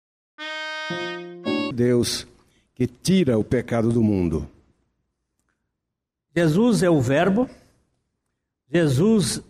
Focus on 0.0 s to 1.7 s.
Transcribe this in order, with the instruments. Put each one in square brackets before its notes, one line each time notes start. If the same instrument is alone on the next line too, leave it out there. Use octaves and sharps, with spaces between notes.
[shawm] D#4
[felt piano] F3
[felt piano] A2 D4 F#4 [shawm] C#5